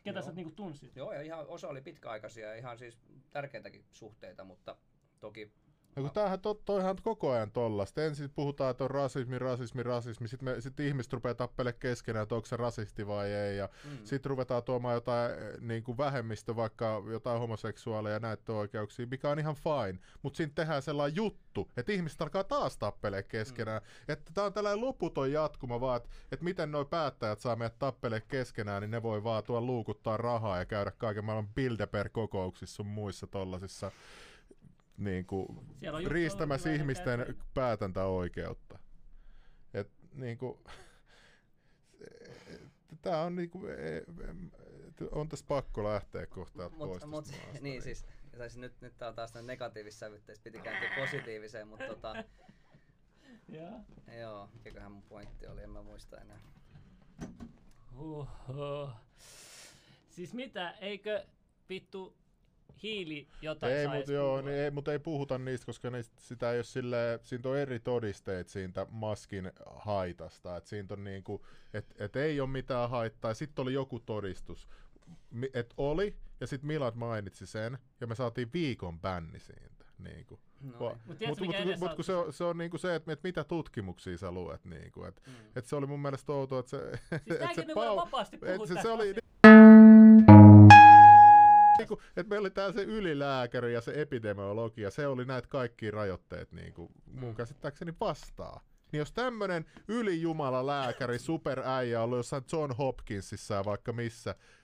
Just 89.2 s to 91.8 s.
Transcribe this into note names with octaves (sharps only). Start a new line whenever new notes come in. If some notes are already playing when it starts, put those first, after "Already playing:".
A3
G#2
G#5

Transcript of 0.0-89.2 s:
Ketä Joo. sä niinku tunsit? Joo, ja ihan osa oli pitkäaikaisia ja ihan siis tärkeitäkin suhteita, mutta toki No kun tämähän to, toihan koko ajan tollasta. Ensin puhutaan, että on rasismi, rasismi, rasismi. Sitten, me, sitten ihmiset rupeaa tappelemaan keskenään, että onko se rasisti vai ei. Ja mm. sitten ruvetaan tuomaan jotain eh, niin kuin vähemmistö, vaikka jotain homoseksuaaleja ja näyttöoikeuksia, mikä on ihan fine. Mutta siinä tehdään sellainen juttu, että ihmiset alkaa taas tappelee keskenään. Mm. Että tämä on tällainen loputon jatkuma vaan, että, että miten nuo päättäjät saa meidät tappelee keskenään, niin ne voi vaan tuolla luukuttaa rahaa ja käydä kaiken maailman Bilderberg-kokouksissa sun muissa tollasissa niin kuin, riistämässä ihmisten käydä. päätäntäoikeutta. Et, niin kuin, Tämä on niinku, e- e- on tässä pakko lähteä kohta pois Mut, tästä mut, maasta, niin siis, tai siis nyt, nyt tää on taas negatiivisessa sävytteessä, piti kääntyä positiiviseen, mutta tota, Joo. joo, mikäköhän mun pointti oli, en mä muista enää. Huhhuh. Siis mitä, eikö vittu hiili jotain Ei, mutta joo, niin ei, mut ei puhuta niistä, koska niistä, sitä ei ole silleen, siitä on eri todisteet siitä maskin haitasta. Että siitä on niinku, et, et ei ole mitään haittaa. Sitten oli joku todistus, että oli, ja sitten Milad mainitsi sen, ja me saatiin viikon bänni siitä. Niinku. No Va- niin. Mut mut, mut, mut, kun se on, se on niinku se, että, että mitä tutkimuksia sä luet. Niinku, et, mm. et se oli mun mielestä outoa, että se, et tämäkin se me voidaan vapaasti puhua et se, se oli asiasta.